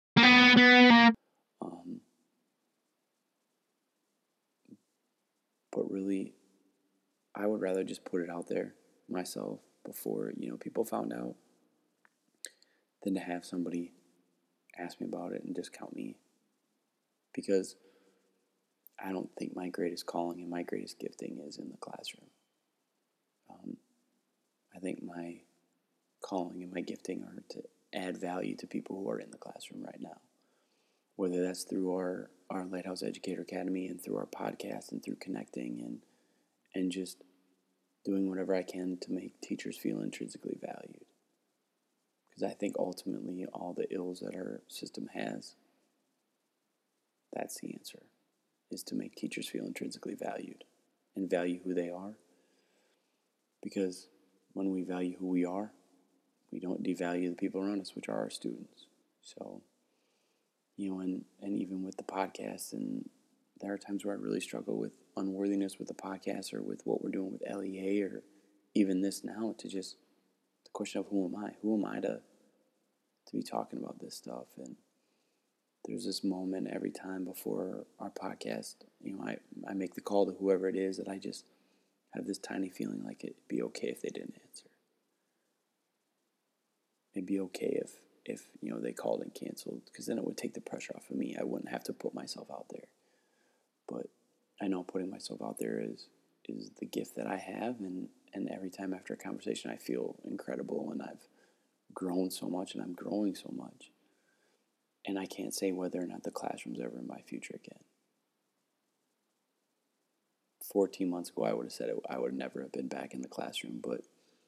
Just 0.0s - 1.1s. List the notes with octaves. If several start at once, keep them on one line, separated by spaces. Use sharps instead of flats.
A#3
B3
B3
A#3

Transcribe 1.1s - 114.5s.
Um, but really, I would rather just put it out there myself before you know people found out than to have somebody ask me about it and discount me because I don't think my greatest calling and my greatest gifting is in the classroom. Um, I think my calling and my gifting are to add value to people who are in the classroom right now, whether that's through our, our Lighthouse Educator Academy and through our podcast and through connecting and and just doing whatever I can to make teachers feel intrinsically valued. Because I think ultimately all the ills that our system has, that's the answer, is to make teachers feel intrinsically valued and value who they are. Because when we value who we are, we don't devalue the people around us, which are our students. So, you know, and, and even with the podcast and there are times where I really struggle with unworthiness with the podcast or with what we're doing with LEA or even this now to just the question of who am I? Who am I to to be talking about this stuff? And there's this moment every time before our podcast, you know, I, I make the call to whoever it is that I just have this tiny feeling like it'd be okay if they didn't answer. It'd be okay if if you know they called and canceled because then it would take the pressure off of me. I wouldn't have to put myself out there. But I know putting myself out there is is the gift that I have, and and every time after a conversation, I feel incredible, and I've grown so much, and I'm growing so much, and I can't say whether or not the classroom's ever in my future again. 14 months ago, I would have said it, I would never have been back in the classroom, but